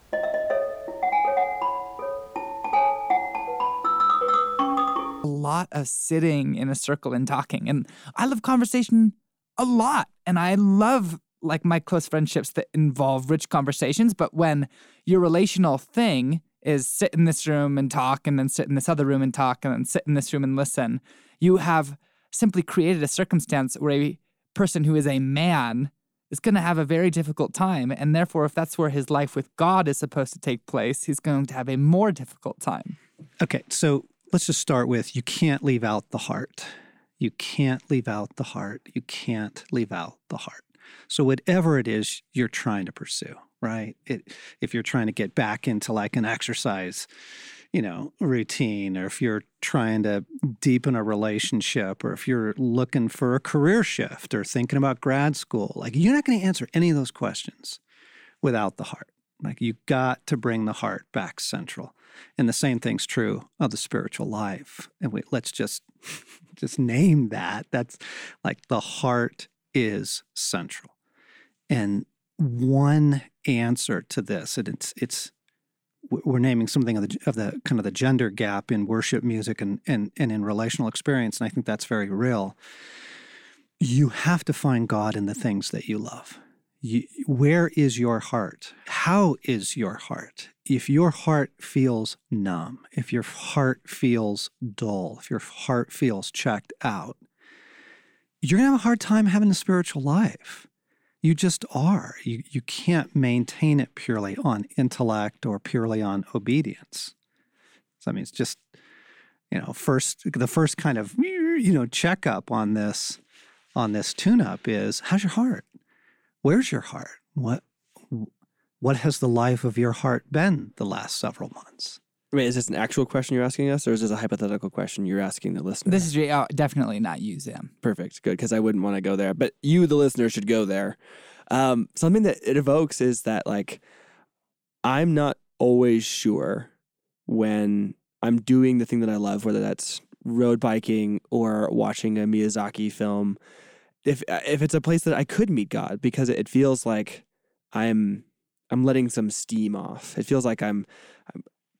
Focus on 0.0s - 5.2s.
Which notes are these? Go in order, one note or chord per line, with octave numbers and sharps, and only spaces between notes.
E4 D#5
E5
D#5
A4 C#5 E5
E4
F#5
G#5
A4 C#5
F#5
E4 B5
A4 C#5
E4 A5
A5
A4 C#5 G#5
E4 F#5
A5
B4
B5
E4 E6
E6
D#6
B4
E6
D#6
C#4 C#6
D#6
D#6
E4 A4 C#6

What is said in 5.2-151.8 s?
lot of sitting in a circle and talking. And I love conversation a lot. And I love like my close friendships that involve rich conversations. But when your relational thing is sit in this room and talk, and then sit in this other room and talk, and then sit in this room and listen, you have simply created a circumstance where a person who is a man is going to have a very difficult time. And therefore, if that's where his life with God is supposed to take place, he's going to have a more difficult time. Okay, so let's just start with you can't leave out the heart. You can't leave out the heart. You can't leave out the heart. So, whatever it is you're trying to pursue, right? It, if you're trying to get back into like an exercise, you know, routine, or if you're trying to deepen a relationship, or if you're looking for a career shift or thinking about grad school, like you're not going to answer any of those questions without the heart. Like you got to bring the heart back central. And the same thing's true of the spiritual life. And we, let's just just name that. That's like the heart is central. And one answer to this, and it's it's we're naming something of the of the kind of the gender gap in worship music and and and in relational experience, and I think that's very real. You have to find God in the things that you love. You, where is your heart? How is your heart? If your heart feels numb, if your heart feels dull, if your heart feels checked out, you're going to have a hard time having a spiritual life. You just are. You, you can't maintain it purely on intellect or purely on obedience. So, I mean, it's just, you know, first, the first kind of, you know, checkup on this, on this tune up is how's your heart? Where's your heart? What, what has the life of your heart been the last several months? Wait, is this an actual question you're asking us, or is this a hypothetical question you're asking the listener? This is uh, definitely not you, Sam. Perfect, good, because I wouldn't want to go there, but you, the listener, should go there. Um, something that it evokes is that like I'm not always sure when I'm doing the thing that I love, whether that's road biking or watching a Miyazaki film. If if it's a place that I could meet God, because it feels like I'm I'm letting some steam off. It feels like I'm, I'm